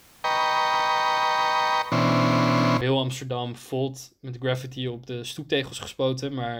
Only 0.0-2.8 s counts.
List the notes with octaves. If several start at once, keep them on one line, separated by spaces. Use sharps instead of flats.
B4 D#5 G5 A#5 C#6
B2 E3 C#4 D4 C5